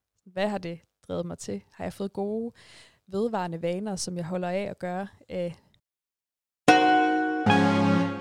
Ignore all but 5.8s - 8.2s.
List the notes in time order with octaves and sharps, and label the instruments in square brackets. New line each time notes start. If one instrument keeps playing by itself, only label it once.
[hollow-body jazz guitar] D#4 A#4 C5 [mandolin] F#4
[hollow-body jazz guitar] G#2 G#5 [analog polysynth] F3 C#4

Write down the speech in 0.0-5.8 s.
Hvad har det drevet mig til? Har jeg fået gode, vedvarende vaner, som jeg holder af at gøre af